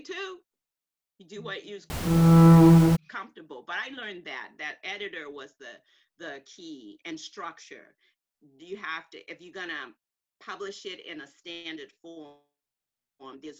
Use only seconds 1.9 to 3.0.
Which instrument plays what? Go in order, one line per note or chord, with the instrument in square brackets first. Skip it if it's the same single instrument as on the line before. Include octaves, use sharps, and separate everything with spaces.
[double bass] E3